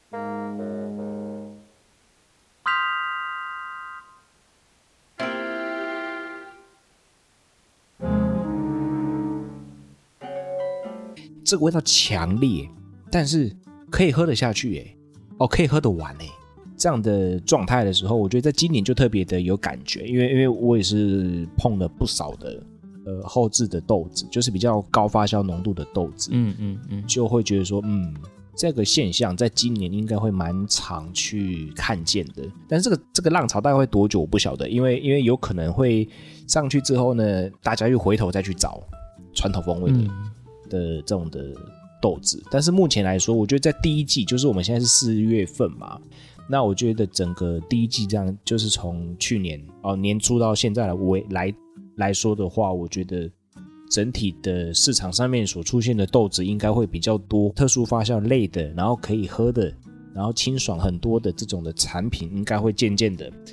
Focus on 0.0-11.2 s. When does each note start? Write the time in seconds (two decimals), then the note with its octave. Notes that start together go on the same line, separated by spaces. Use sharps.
0.13 G#2 G#3 A#3
0.58 F#2
0.97 D#2
2.66 C6 D#6 F6 G6 B6 F7
5.20 A#3 C4 E4 F4 G4 G5
8.02 D#2 C3 F3 G#3
8.44 C#2 D3 D#4
10.21 C#3 F#3 C4 F#5 G5
10.35 C#5
10.59 C5 B5
10.83 G3 A3 F4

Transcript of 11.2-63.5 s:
这个味道强烈，但是可以喝得下去，哎，哦，可以喝得完，哎。这样的状态的时候，我觉得在今年就特别的有感觉，因为因为我也是碰了不少的呃后置的豆子，就是比较高发酵浓度的豆子，嗯嗯嗯，就会觉得说，嗯，这个现象在今年应该会蛮常去看见的。但是这个这个浪潮大概会多久，我不晓得，因为因为有可能会上去之后呢，大家又回头再去找传统风味的、嗯、的这种的豆子。但是目前来说，我觉得在第一季，就是我们现在是四月份嘛。那我觉得整个第一季这样，就是从去年哦年初到现在来为来来说的话，我觉得整体的市场上面所出现的豆子应该会比较多，特殊发酵类的，然后可以喝的，然后清爽很多的这种的产品，应该会渐渐的